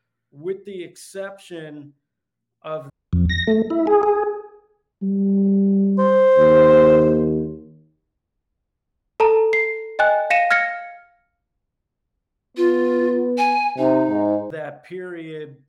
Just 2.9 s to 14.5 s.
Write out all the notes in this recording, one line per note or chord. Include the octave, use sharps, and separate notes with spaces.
F2
A#6
A3
E4
G#4
G#4
G3
C5
D#2
A4 A5 A#5
C7
D#5 G5 G#5 F#6
F5 A#6 C#7 D#7 E7
F6 G#6 A#6 C#7
B3 F4
G#5
C3 D#4
G#2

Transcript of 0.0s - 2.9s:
with the exception of